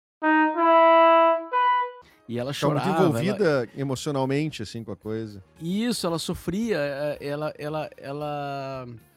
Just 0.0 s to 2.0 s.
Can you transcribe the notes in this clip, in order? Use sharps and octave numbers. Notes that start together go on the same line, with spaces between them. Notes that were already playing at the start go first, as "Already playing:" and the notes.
D#4
E4
B4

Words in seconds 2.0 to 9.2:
e ela Ficava chorava. muito envolvida ela- emocionalmente, assim, com a coisa. Isso, ela sofria, é, ela, ela, ela,